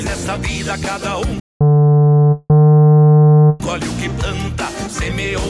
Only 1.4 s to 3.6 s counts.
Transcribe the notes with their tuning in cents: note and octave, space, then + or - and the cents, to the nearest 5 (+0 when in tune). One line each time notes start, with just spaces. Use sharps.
D3 +5
D3 +45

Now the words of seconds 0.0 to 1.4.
nesta vida cada um